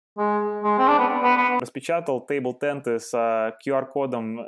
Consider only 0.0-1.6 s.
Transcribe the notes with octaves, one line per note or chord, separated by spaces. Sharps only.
G#3
G#3
C4
D4
B3
B3
B3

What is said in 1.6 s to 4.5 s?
распечатал тейбл-тенты с QR-кодом